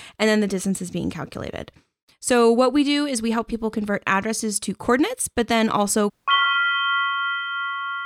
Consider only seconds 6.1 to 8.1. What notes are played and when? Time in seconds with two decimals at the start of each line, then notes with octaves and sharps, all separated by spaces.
6.28 C#6 F6 B6 G7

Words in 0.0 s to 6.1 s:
and then the distance is being calculated. So, what we do is we help people convert addresses to coordinates, but then also